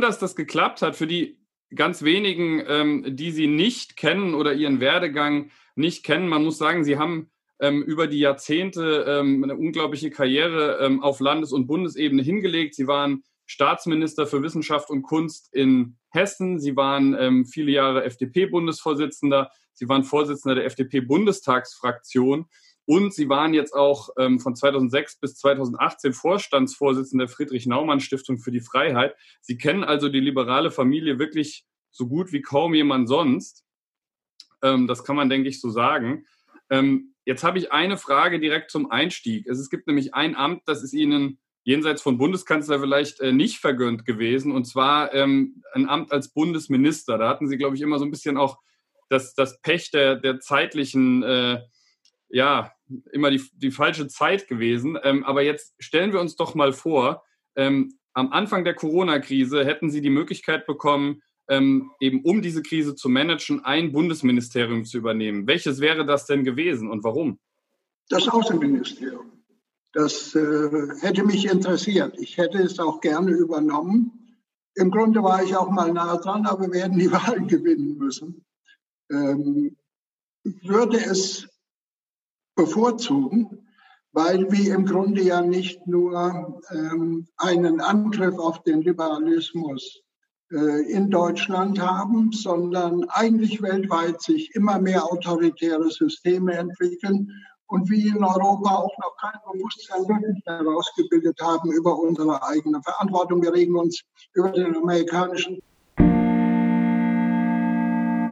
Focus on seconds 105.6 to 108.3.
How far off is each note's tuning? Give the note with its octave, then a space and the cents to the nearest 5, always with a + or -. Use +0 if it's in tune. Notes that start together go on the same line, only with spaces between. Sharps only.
F3 +25 A#3 +0 D4 +25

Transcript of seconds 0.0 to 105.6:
dass das geklappt hat. Für die ganz wenigen, ähm, die Sie nicht kennen oder Ihren Werdegang nicht kennen, man muss sagen, Sie haben ähm, über die Jahrzehnte ähm, eine unglaubliche Karriere ähm, auf Landes- und Bundesebene hingelegt. Sie waren Staatsminister für Wissenschaft und Kunst in Hessen. Sie waren ähm, viele Jahre FDP-Bundesvorsitzender. Sie waren Vorsitzender der FDP-Bundestagsfraktion. Und Sie waren jetzt auch ähm, von 2006 bis 2018 Vorstandsvorsitzender der Friedrich-Naumann-Stiftung für die Freiheit. Sie kennen also die liberale Familie wirklich so gut wie kaum jemand sonst. Ähm, das kann man, denke ich, so sagen. Ähm, jetzt habe ich eine Frage direkt zum Einstieg. Es, es gibt nämlich ein Amt, das ist Ihnen jenseits von Bundeskanzler vielleicht äh, nicht vergönnt gewesen, und zwar ähm, ein Amt als Bundesminister. Da hatten Sie, glaube ich, immer so ein bisschen auch das, das Pech der, der zeitlichen äh, ja, immer die, die falsche Zeit gewesen. Ähm, aber jetzt stellen wir uns doch mal vor, ähm, am Anfang der Corona-Krise hätten Sie die Möglichkeit bekommen, ähm, eben um diese Krise zu managen, ein Bundesministerium zu übernehmen. Welches wäre das denn gewesen und warum? Das Außenministerium. Das äh, hätte mich interessiert. Ich hätte es auch gerne übernommen. Im Grunde war ich auch mal nah dran, aber wir werden die Wahl gewinnen müssen. Ähm, würde es bevorzugen, weil wir im Grunde ja nicht nur ähm, einen Angriff auf den Liberalismus äh, in Deutschland haben, sondern eigentlich weltweit sich immer mehr autoritäre Systeme entwickeln und wir in Europa auch noch kein Bewusstsein wirklich herausgebildet haben über unsere eigene Verantwortung. Wir regen uns über den amerikanischen